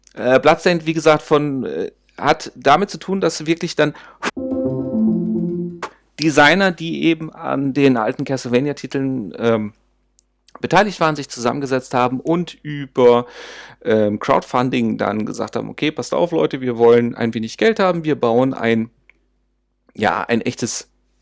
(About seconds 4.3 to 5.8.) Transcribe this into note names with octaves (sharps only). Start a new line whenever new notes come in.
C4
C4
C3
C4
A3
F3
A3
F3
F3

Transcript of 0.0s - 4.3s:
Äh, Bloodstained, wie gesagt, von äh, hat damit zu tun, dass wirklich dann